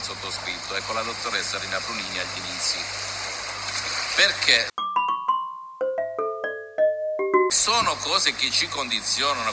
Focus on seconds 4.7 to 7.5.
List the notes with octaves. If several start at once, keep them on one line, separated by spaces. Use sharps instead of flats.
D6
B5
C#6
C6
C5
E5
A4
D5
D#5
G4
F#4